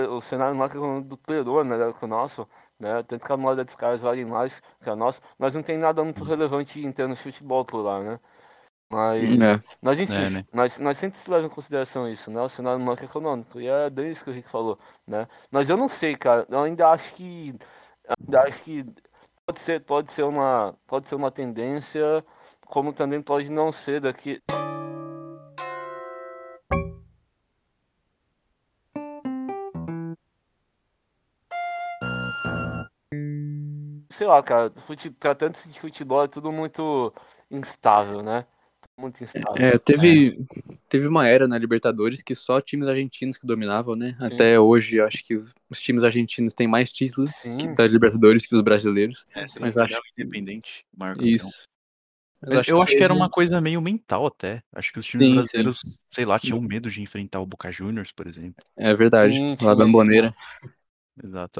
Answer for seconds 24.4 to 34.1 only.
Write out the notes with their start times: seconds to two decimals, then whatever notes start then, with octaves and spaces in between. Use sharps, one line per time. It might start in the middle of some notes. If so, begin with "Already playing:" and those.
24.49 D3 C#4 E4 D5 D#5 D6
25.58 F4 F#4 C5 E5
26.70 A#1 E2 G4 C#5 C#6 D7
28.96 D4
29.25 C4
29.49 G4
29.75 E2
29.88 E3
31.51 F5
32.02 B1 F6
32.45 A#1 E2
33.12 D3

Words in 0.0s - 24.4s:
O, cenário macroeconômico do Peru é melhor que o nosso, né? Tanto que a moeda dos caras vale mais que a nossa, mas não tem nada muito relevante em termos de futebol por lá, né? Mas, é. mas enfim, É, né? nós, nós sempre se leva em consideração isso, né? O cenário macroeconômico. E é bem isso que o Rick falou, né? Mas eu não sei, cara. Eu ainda acho que. Ainda acho que pode ser, pode ser uma. Pode ser uma tendência, como também pode não ser daqui.